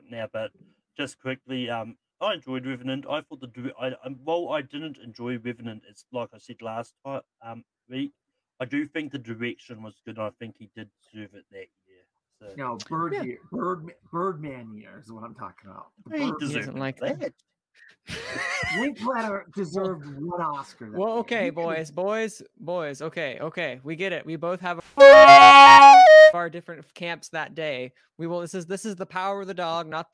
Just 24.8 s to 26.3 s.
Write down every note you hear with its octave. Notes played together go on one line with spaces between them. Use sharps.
C#4 C#5
D#5
F5
F#5
G#5
A#5
G#5
F#5
D#5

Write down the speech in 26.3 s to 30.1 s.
our different camps that day. We will. This is this is the power of the dog, not